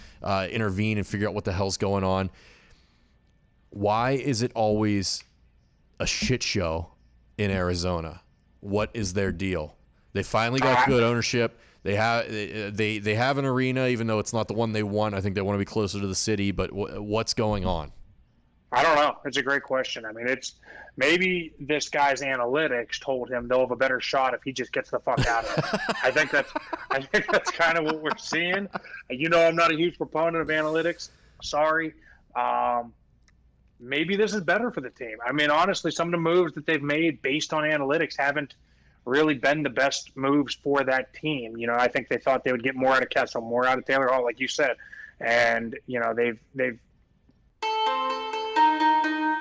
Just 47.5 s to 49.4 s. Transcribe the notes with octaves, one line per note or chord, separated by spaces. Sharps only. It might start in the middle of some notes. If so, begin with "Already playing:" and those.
A4
C4
A4
A4
D#4
D#4
D#4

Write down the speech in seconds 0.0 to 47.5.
uh, intervene and figure out what the hell's going on. Why is it always a shit show in Arizona. What is their deal? They finally got good ownership. They have they they have an arena, even though it's not the one they want. I think they want to be closer to the city. But w- what's going on? I don't know. It's a great question. I mean, it's maybe this guy's analytics told him they'll have a better shot if he just gets the fuck out of it. I think that's I think that's kind of what we're seeing. You know, I'm not a huge proponent of analytics. Sorry. Um, maybe this is better for the team. I mean, honestly, some of the moves that they've made based on analytics haven't really been the best moves for that team. You know, I think they thought they would get more out of Kessel, more out of Taylor Hall, like you said, and you know they've they've